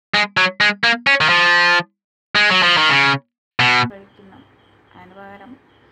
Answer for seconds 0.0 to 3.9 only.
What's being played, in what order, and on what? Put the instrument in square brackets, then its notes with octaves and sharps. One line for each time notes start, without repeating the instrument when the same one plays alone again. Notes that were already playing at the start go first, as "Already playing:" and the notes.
[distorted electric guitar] G#3
F#3
G#3
A#3
C#4
D#3
F3
G#3
F#3
F3
D#3
C#3
B2